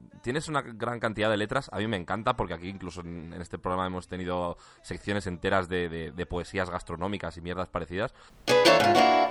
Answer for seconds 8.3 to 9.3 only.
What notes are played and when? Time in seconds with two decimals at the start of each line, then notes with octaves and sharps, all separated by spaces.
8.48 D4 G#4 B4
8.65 E3 A#3 D4 A4 C5 C#5
8.80 G#2 F4
8.95 A#3 D4 E4 F#4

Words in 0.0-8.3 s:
tienes una gran cantidad de letras, a mí me encanta porque aquí incluso en, en este programa hemos tenido secciones enteras de, de- de poesías gastronómicas y mierdas parecidas,